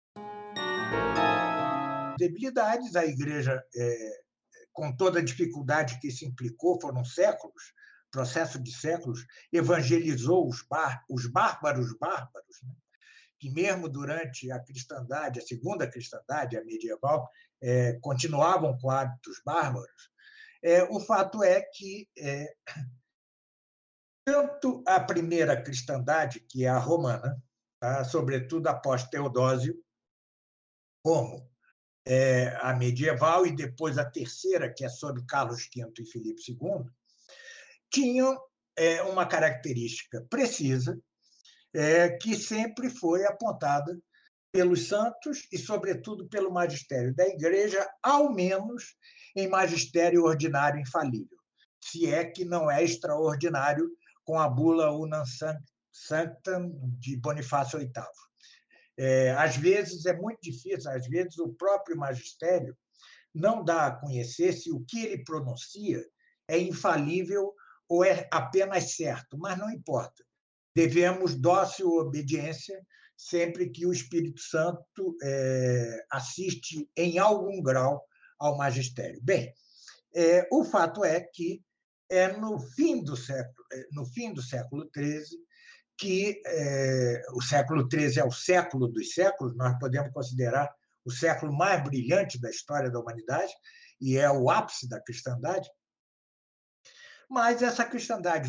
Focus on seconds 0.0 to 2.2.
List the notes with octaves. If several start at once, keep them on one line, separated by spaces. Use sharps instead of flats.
G#3
F#3 D4 A#6
A2 F#3 G4
A1 F3 C#4 E4 A#4
F3 D#4 E5 G#5 A5 D#6 G#6
C#3